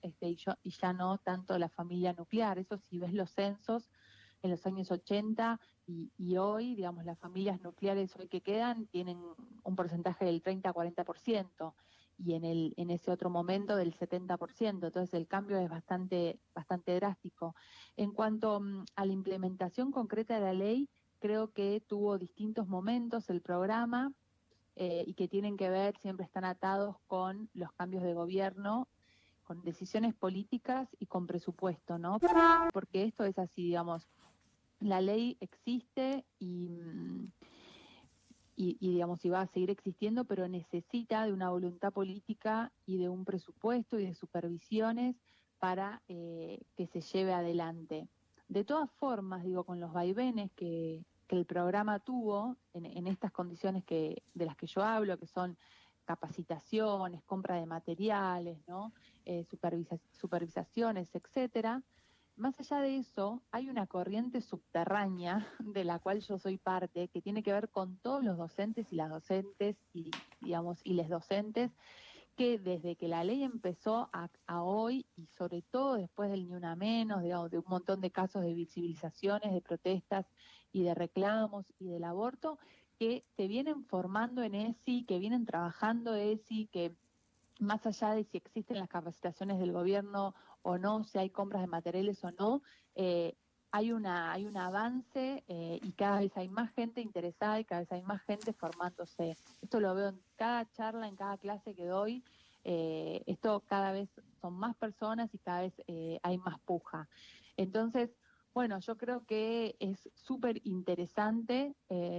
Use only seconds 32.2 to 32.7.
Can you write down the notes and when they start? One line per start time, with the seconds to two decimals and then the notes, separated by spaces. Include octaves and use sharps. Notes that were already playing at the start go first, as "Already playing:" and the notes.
32.22 F4
32.28 A5
32.34 E4